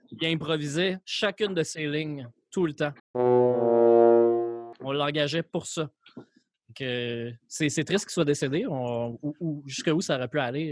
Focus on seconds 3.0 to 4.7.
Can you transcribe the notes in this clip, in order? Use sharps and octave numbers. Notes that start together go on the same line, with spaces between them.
B2
A#2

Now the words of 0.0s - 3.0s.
il improvisait chacune de ses lignes, tout le temps.